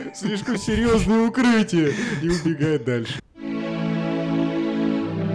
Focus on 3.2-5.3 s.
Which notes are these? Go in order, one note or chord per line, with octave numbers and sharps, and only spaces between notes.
E3 A3 C#4 E4
G#2 E3 G3